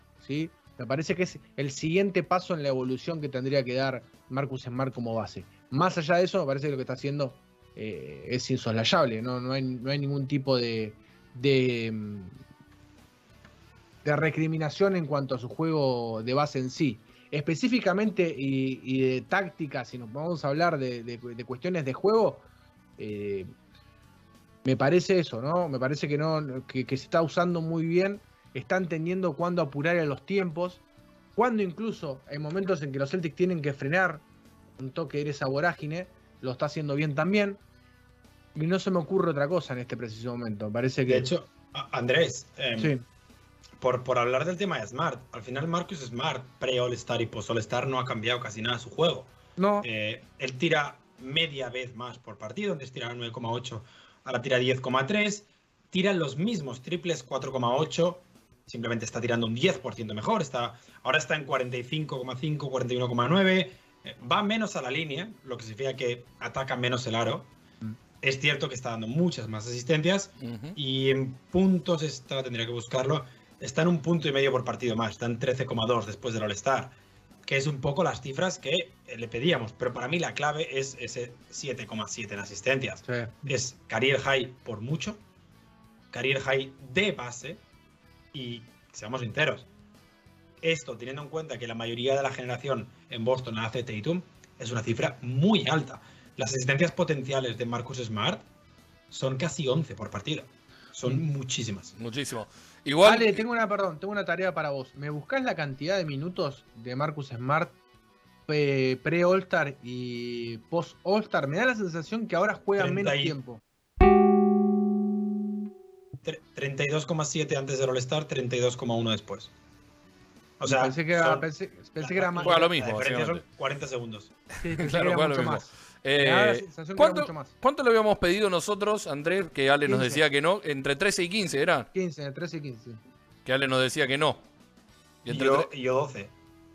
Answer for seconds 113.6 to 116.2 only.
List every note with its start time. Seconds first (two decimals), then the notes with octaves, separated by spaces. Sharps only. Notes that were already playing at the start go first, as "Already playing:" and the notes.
114.01 G#3 F#4 G4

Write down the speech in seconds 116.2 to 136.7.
32,7 antes del All-Star, 32,1 después. O sea, pensé que era, pensé, que era más. Juega lo mismo. son 40 segundos. Sí, claro, juega lo mismo. Eh, ¿cuánto, ¿Cuánto, le habíamos pedido nosotros, Andrés, que Ale nos decía que no? Entre 13 y 15, ¿era? 15, 13 y 15. Que Ale nos decía que no. Y, yo, 12.